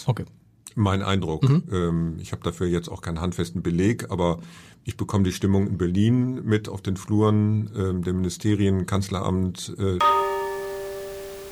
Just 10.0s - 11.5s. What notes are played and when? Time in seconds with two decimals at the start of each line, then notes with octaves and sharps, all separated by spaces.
10.01 G4 D5 A#5 D#6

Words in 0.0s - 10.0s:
Okay. Mein Eindruck. Mhm. Ähm, ich habe dafür jetzt auch keinen handfesten Beleg, aber ich bekomme die Stimmung in Berlin mit auf den Fluren ähm, der Ministerien, Kanzleramt, äh,